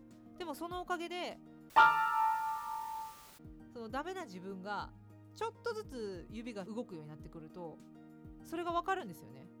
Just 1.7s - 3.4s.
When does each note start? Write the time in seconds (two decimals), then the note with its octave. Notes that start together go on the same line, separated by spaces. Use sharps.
1.76 A5 A#5 D6 E6 F6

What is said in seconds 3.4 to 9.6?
そのダメな自分がちょっとずつ指が動くようになってくるとそれがわかるんですよね。